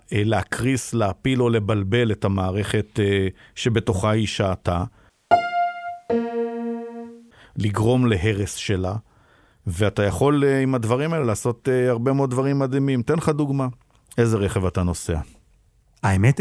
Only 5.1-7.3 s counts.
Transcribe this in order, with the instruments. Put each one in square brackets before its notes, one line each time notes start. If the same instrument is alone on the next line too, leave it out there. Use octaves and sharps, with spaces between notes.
[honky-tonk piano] F5
A#3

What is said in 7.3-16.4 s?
לגרום להרס שלה, ואתה יכול אה, עם הדברים האלה לעשות אה, הרבה מאוד דברים מדהימים. תן לך דוגמה, איזה רכב אתה נוסע? האמת,